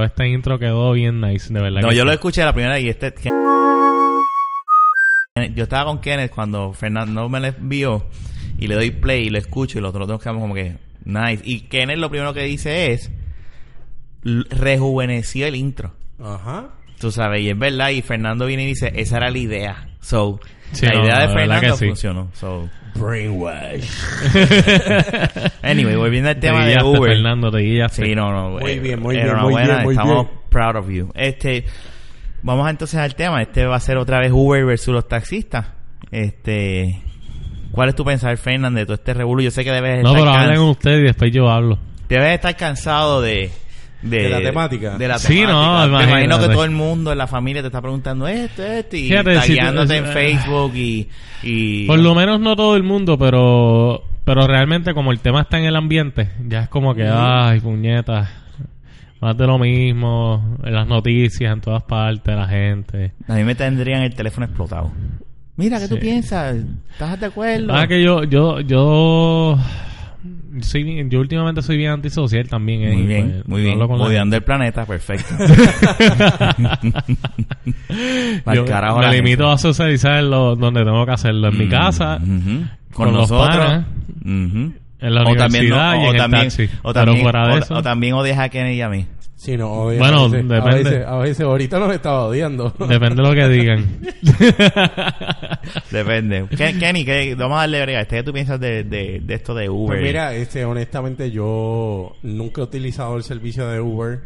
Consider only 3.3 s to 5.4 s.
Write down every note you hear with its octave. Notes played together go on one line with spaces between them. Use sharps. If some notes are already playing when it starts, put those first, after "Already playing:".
Already playing: C#4 F4 A#4
C#6
D#6
G6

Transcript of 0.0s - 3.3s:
este intro quedó bien nice, de verdad. No, que yo sí. lo escuché la primera y este,